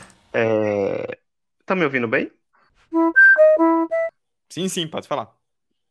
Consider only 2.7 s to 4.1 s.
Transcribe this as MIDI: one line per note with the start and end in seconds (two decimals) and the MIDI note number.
2.92 3.08 64
3.15 3.35 91
3.37 3.57 75
3.57 3.83 64
3.90 4.05 76